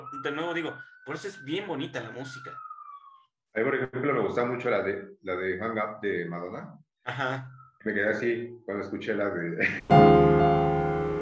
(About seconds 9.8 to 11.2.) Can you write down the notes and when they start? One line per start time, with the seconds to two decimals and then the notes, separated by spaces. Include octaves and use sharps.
9.90 D#2 C#3 F3 G#3 F5
10.39 F5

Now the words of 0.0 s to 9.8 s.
de nuevo digo, por eso es bien bonita la música. A mí, por ejemplo, me gusta mucho la de, la de Hang Up de Madonna. Ajá. Me quedé así cuando escuché la de,